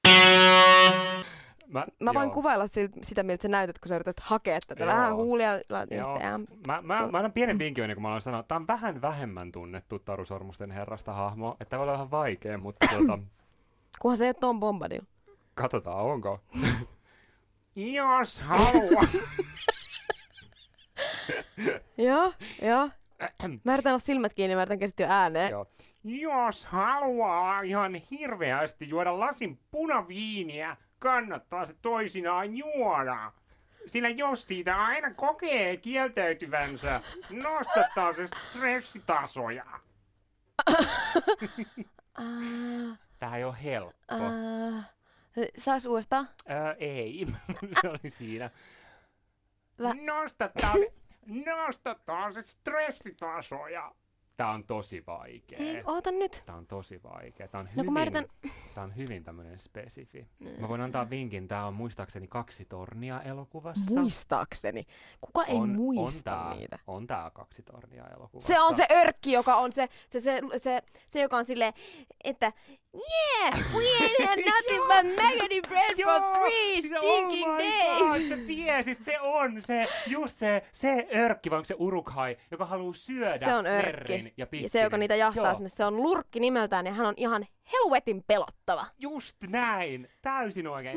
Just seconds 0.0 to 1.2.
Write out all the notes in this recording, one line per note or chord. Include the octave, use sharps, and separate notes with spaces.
F#3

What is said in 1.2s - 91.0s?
mä, Mä voin joo. kuvailla si- sitä, miltä sä näytät, kun sä yrität hakea tätä. Joo. Vähän huulia yhteen. Mä, mä, mä annan pienen vinkin, kuin mä aloin sanoa, että tämä on vähän vähemmän tunnettu Taru Sormusten herrasta hahmo, että tämä voi olla vähän vaikea, mutta tuota, Kunhan se ei ole Tom Bombadil. katsotaan, onko. Jos haluaa. Joo, joo. Mä yritän olla silmät kiinni, mä yritän keskittyä ääneen. Joo. Jos haluaa ihan hirveästi juoda lasin punaviiniä, kannattaa se toisinaan juoda. Sillä jos siitä aina kokee kieltäytyvänsä, nostattaa se stressitasoja. Tää ei ole helppo. Äh, sais uudestaan? Ää, ei, se oli siinä. Vä- Nostattaa se, nostattaa se stressitasoja. Tää on tosi vaikea. Ei, oota nyt. Tää on tosi vaikea. Tää on No, hyvin, mä yritän- tää on hyvin tämmönen spesifi. Mä voin antaa vinkin. Tää on muistaakseni kaksi tornia elokuvassa. Muistaakseni. Kuka ei on, muista on tää, niitä? On tää kaksi tornia elokuvassa. Se on se örkki, joka on se, se, se, se, se joka on silleen, että Yeah, we ain't had nothing but maggoty bread for three siis stinking oh my days. God, sä tiesit, se on se, just se, se örkki, vai onko se urukhai, joka haluaa syödä Se on Merrin ja Ja se, joka niitä jahtaa Joo, sinne, se on lurkki nimeltään ja hän on ihan helvetin pelottava. Just näin, täysin oikein.